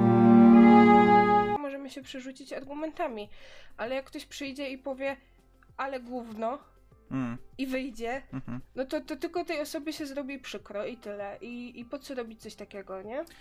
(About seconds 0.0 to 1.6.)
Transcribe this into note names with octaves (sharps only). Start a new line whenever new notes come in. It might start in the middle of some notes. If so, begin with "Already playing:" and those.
Already playing: A#2 G3
G#4